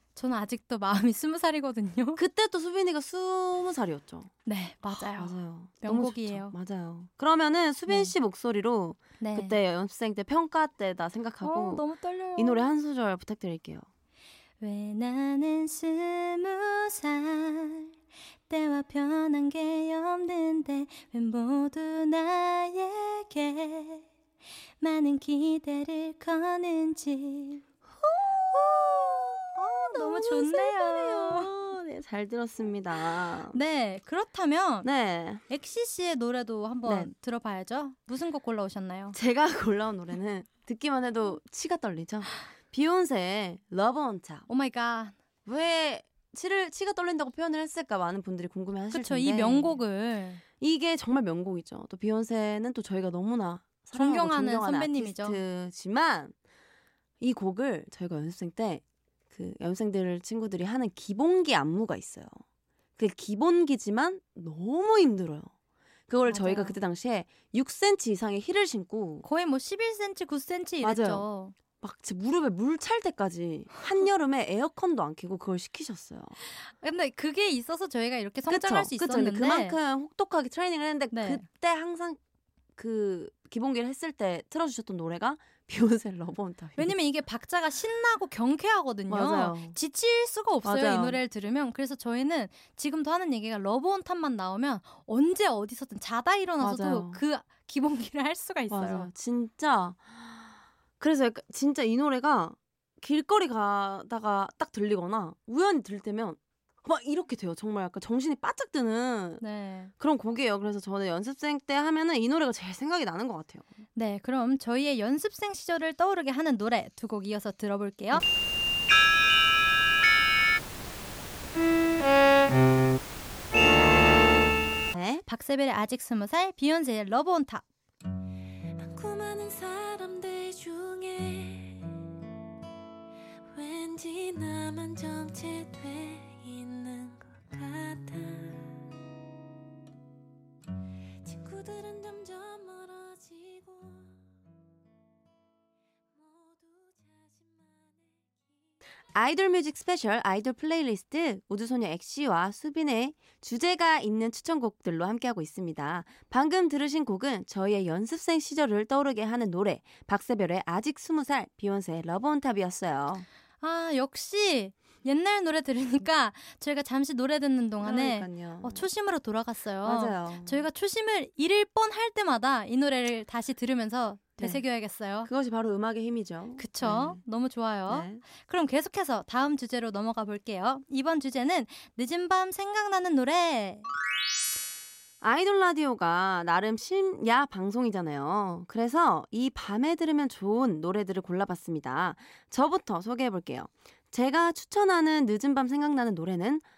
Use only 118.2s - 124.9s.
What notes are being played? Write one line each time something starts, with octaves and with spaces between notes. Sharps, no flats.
F7
E6 G6 G#6 D7 D#7 F7
F#7
F6 A6 C#7
E4
C#4
C3
D2 A#2 D#3 A4 E7 F7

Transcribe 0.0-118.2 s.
저는 아직도 마음이 스무 살이거든요. 그때 또 수빈이가 스무 살이었죠. 네, 맞아요. 맞아요. 명곡이에요. 맞아요. 그러면은 수빈 네. 씨 목소리로 네. 그때 연습생 때 평가 때다 생각하고 어, 너무 떨려요. 이 노래 한 소절 부탁드릴게요. 왜 나는 스무 살 때와 변한 게 없는데 왜 모두 나에게 많은 기대를 거는지 어, 너무 좋네요. 네, 잘 들었습니다. 네, 그렇다면 네. 엑시 씨의 노래도 한번 네. 들어봐야죠. 무슨 곡 골라오셨나요? 제가 골라온 노래는 듣기만 해도 치가 떨리죠. 비욘세의 Love on Top. Oh my god. 왜 치를 치가 떨린다고 표현을 했을까 많은 분들이 궁금해 하실 그쵸, 텐데 이 명곡을 이게 정말 명곡이죠. 또 비욘세는 또 저희가 너무나 존경하는 존경하는 선배님이죠. 아티스트지만 이 곡을 저희가 연습생 때그 연습생들 친구들이 하는 기본기 안무가 있어요. 그 기본기지만 너무 힘들어요. 그걸 맞아요. 저희가 그때 당시에 6cm 이상의 힐을 신고 거의 뭐 11cm, 9cm 맞아요. 이랬죠. 막제 무릎에 물찰 때까지 한여름에 에어컨도 안 켜고 그걸 시키셨어요. 근데 그게 있어서 저희가 이렇게 성장할 그쵸? 수 그쵸? 있었는데 그만큼 혹독하게 트레이닝을 했는데 네. 그때 항상 그 기본기를 했을 때 틀어주셨던 노래가 비욘세 Love on Top. 왜냐면 이게 박자가 신나고 경쾌하거든요. 맞아요. 지칠 수가 없어요. 맞아요. 이 노래를 들으면. 그래서 저희는 지금도 하는 얘기가 Love on Top만 나오면 언제 어디서든 자다 일어나서도 맞아요. 그 기본기를 할 수가 있어요. 맞아. 진짜. 그래서 약간 진짜 이 노래가 길거리 가다가 딱 들리거나 우연히 들을 때면 막 이렇게 돼요. 정말 약간 정신이 바짝 드는 네. 그런 곡이에요. 그래서 저는 연습생 때 하면은 이 노래가 제일 생각이 나는 것 같아요. 네, 그럼 저희의 연습생 시절을 떠오르게 하는 노래 두곡 이어서 들어볼게요.